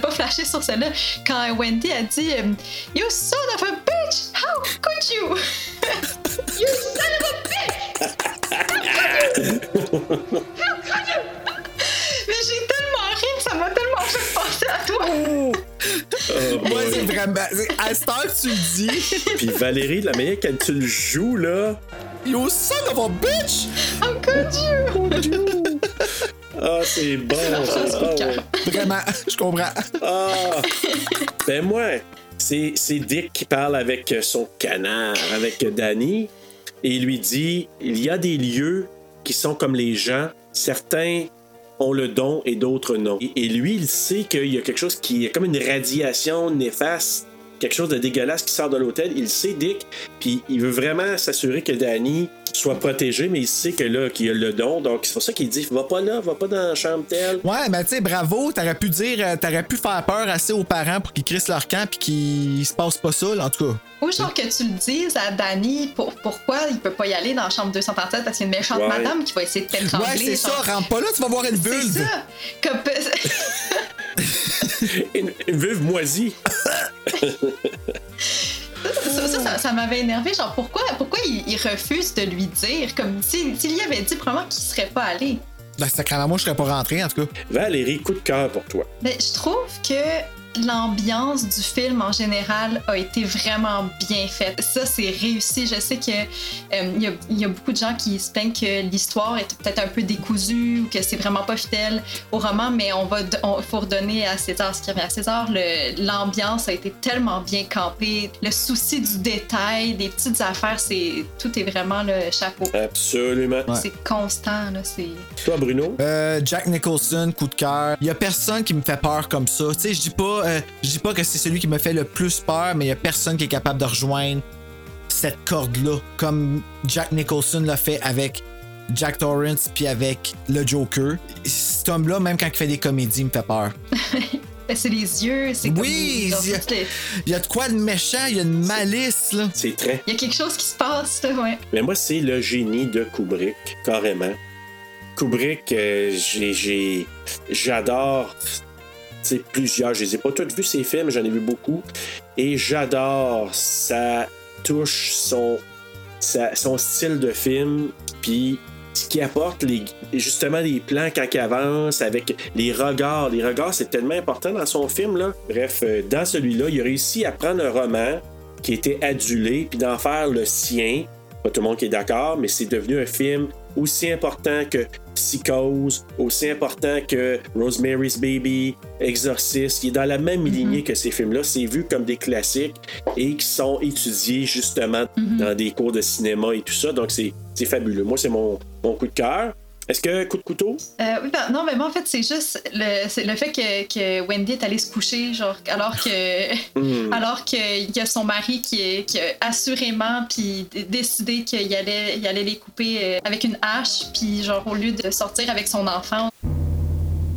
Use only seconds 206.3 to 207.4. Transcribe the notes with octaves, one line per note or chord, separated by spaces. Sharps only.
F#1 E2 D3 B3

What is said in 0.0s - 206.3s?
pas flashé sur celle-là. Quand Wendy a dit euh, You son of a bitch! How could you? you son of a bitch! How could you? Oh, Moi, c'est vraiment. À cette heure, tu le dis. Puis Valérie, de la manière que tu le joues, là. You son of a bitch! How could you? Ah, c'est bon, c'est bon. Vraiment, je comprends. Ah! Ben moi, c'est c'est Dick qui parle avec son canard, avec Danny, et il lui dit il y a des lieux qui sont comme les gens, certains ont le don et d'autres non. Et, et lui, il sait qu'il y a quelque chose qui est comme une radiation néfaste, quelque chose de dégueulasse qui sort de l'hôtel. Il sait, Dick, puis il veut vraiment s'assurer que Danny soit protégé, mais il sait que là, qu'il a le don, donc c'est pour ça qu'il dit va pas là, va pas dans la chambre telle. Ouais, mais tu sais, bravo, t'aurais pu dire, euh, t'aurais pu faire peur assez aux parents pour qu'ils crissent leur camp puis qu'il se passe pas ça, là, en tout cas. Ou genre que tu le dises à Danny pour, pourquoi il peut pas y aller dans la chambre 237 parce qu'il y a une méchante Ouais. madame qui va essayer de t'étrangler. Ouais, c'est ça, rentre pas là, tu vas voir une C'est vulve. ça. Comme... Une, une vulve moisie. ça, ça, ça- ça m'avait énervé. Genre, pourquoi, pourquoi il, il refuse de lui dire? Comme s'il s'il lui avait dit probablement qu'il serait pas allé. Ben, sacrément, moi, je serais pas rentré, en tout cas. Valérie, coup de cœur pour toi. Mais je trouve que l'ambiance du film en général a été vraiment bien faite. Ça, c'est réussi. Je sais que euh, il y, a- y beaucoup de gens qui se plaignent que l'histoire est peut-être un peu décousue ou que c'est vraiment pas fidèle au roman, mais on va on, faut redonner à César ce qui revient à César. L'ambiance a été tellement bien campée. Le souci du détail, des petites affaires, c'est tout est vraiment le chapeau. Absolument. C'est constant, là. C'est. Toi, Bruno? Euh, Jack Nicholson, coup de cœur. Il y a personne qui me fait peur comme ça. Tu sais, je dis pas, euh, je dis pas que c'est celui qui me fait le plus peur, mais il y a personne qui est capable de rejoindre cette corde-là, comme Jack Nicholson l'a fait avec Jack Torrance puis avec le Joker. Cet homme-là, même quand il fait des comédies, il me fait peur. Ben, c'est les yeux, c'est Oui, comme- il y, a, il y a de quoi de méchant, il y a une malice, là. C'est très. Il y a quelque chose qui se passe, là, ouais. Mais moi, c'est le génie de Kubrick, carrément. Kubrick, euh, j'ai- j'adore plusieurs. Je les ai pas tous vus, ces films, j'en ai vu beaucoup. Et j'adore sa touche, son, style de film. Puis ce qui apporte les, justement les plans quand avance, avec les regards. Les regards, c'est tellement important dans son film. Là. Bref, euh, dans celui-là, il a réussi à prendre un roman qui était adulé, puis d'en faire le sien. Pas tout le monde qui est d'accord, mais c'est devenu un film aussi important que Psychose, aussi important que Rosemary's Baby, Exorcist. Il est dans la même lignée que ces films-là. C'est vu comme des classiques et qui sont étudiés justement dans des cours de cinéma et tout ça. Donc c'est c'est fabuleux. Moi, c'est mon, mon coup de cœur. Est-ce que coup de couteau? Euh, oui, ben, non, mais moi, en fait, c'est juste le, c'est le fait que, que Wendy est allée se coucher, genre, alors que, Hmm. alors qu'il y a son mari qui, est, qui a assurément puis décidé qu'il allait, il allait les couper euh, avec une hache, puis genre, au lieu de sortir avec son enfant